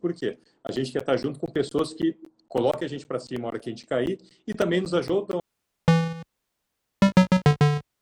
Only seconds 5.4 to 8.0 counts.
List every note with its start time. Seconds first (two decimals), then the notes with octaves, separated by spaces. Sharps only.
5.88 E3
7.02 G3
7.17 F#3
7.31 F#3
7.46 D3
7.60 D3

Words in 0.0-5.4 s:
Por quê? A gente quer estar junto com pessoas que coloquem a gente para cima na hora que a gente cair e também nos ajudam